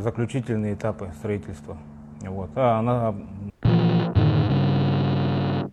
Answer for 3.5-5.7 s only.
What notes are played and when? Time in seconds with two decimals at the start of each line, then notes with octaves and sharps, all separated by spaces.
3.65 A#2 E3 F3
4.15 F#2 A2 D3 D#3
4.49 G2 C#3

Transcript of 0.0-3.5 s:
заключительные этапы строительства. Вот. А она,